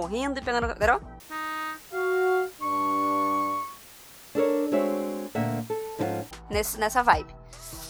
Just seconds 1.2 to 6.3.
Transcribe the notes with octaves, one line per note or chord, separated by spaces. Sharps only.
D#4
F#4 F5
G2 D4 C#6
D4 A4 A#4 C#5
G#3 C4 F#4 C#5 E5
D2 A#2 D3 A#3 E5 F#5
A4
G#2 F3 C#4 E4 F4 F#5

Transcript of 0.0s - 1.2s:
Rindo e pegando. Entendeu?